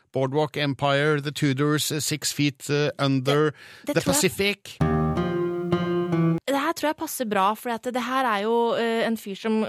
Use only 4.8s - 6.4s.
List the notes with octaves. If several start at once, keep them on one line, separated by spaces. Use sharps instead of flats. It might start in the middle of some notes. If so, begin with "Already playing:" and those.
D#2
F3
F3
E3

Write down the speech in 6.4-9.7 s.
jeg-. Det her tror jeg passer bra, for det her er jo eh, en fyr som